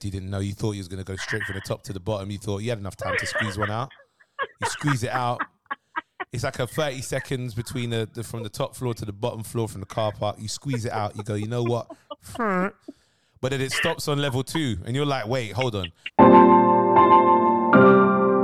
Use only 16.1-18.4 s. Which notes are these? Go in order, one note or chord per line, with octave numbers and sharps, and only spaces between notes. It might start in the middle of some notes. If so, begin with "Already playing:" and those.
A#2 G3 C4 A5 C6
A5 C6
C3 G3 C4 D6 F6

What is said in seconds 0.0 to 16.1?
He didn't know. You thought he was going to go straight from the top to the bottom. You thought you had enough time to squeeze one out. You squeeze it out. It's like a 30 seconds between the, the from the top floor to the bottom floor from the car park. You squeeze it out. You go, you know what? But then it stops on level two, and you're like, wait, hold on.